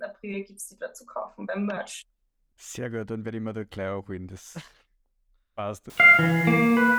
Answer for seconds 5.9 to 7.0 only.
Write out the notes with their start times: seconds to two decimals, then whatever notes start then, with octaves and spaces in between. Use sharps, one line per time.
6.00 F5
6.19 E3
6.47 A#3
6.77 B4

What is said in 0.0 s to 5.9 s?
April gibt es die dort zu kaufen beim Merch. Sehr gut, dann werde ich mir da gleich auch holen. Das passt.